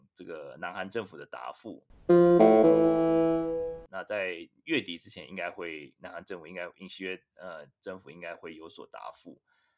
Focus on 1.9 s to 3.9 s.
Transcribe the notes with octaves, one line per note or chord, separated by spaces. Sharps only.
F3
A2
E3